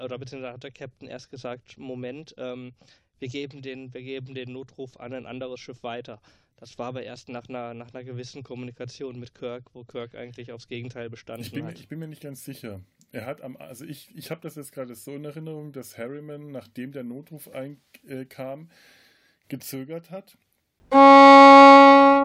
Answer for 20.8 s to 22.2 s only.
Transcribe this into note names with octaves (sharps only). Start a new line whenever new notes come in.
C#4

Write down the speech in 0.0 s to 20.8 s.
oder beziehungsweise hat der Captain erst gesagt, Moment, ähm, wir geben den, wir geben den Notruf an ein anderes Schiff weiter. Das war aber erst nach einer, nach einer gewissen Kommunikation mit Kirk, wo Kirk eigentlich aufs Gegenteil bestanden ich bin, hat. Ich bin mir nicht ganz sicher. Er hat am, also ich, ich habe das jetzt gerade so in Erinnerung, dass Harriman, nachdem der Notruf einkam, gezögert hat.